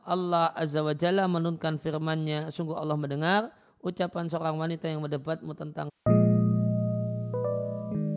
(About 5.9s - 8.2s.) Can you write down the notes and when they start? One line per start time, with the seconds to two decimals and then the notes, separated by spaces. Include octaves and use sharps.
6.06 A#2 F3 G#3 D#5
7.34 B4
7.44 D5
7.91 D#3 G#3